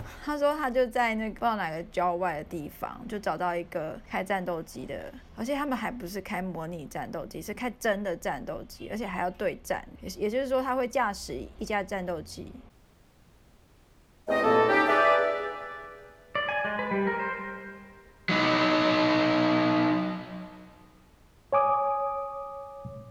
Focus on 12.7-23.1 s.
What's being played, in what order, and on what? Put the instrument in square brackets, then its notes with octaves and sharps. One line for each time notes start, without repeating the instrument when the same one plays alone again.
[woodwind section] E2 C3 A3 C4 D#5
E2 G2 A#2 A#3 A4
C#4 D#4 G4
G#4 B4 D5 E5
[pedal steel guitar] D5
G#5
G#3
B4
G3
A#4
C5
[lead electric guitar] F#3 D#4
[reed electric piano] C#5 G#5 D6 D#6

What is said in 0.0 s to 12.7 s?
他说他就在那个不知道哪个郊外的地方就找到一个开战斗机的，而且他们还不是开模拟战斗机，是开真的战斗机，而且还要对战，也也就是说他会驾驶一架战斗机。